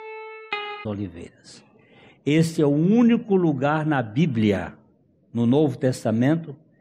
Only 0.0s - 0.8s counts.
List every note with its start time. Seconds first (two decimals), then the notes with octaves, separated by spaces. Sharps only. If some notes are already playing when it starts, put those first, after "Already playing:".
Already playing: A4
0.53 G#4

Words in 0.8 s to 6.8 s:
Oliveiras. Este é o único lugar na Bíblia, no Novo Testamento,